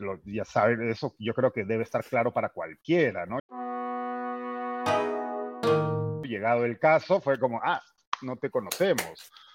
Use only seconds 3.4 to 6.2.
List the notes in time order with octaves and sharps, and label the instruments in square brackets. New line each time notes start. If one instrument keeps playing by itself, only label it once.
[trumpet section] B3 F#4
[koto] D#4 E4 B4 [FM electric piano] G#4 D#5
[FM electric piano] A2 [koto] D#3 A#3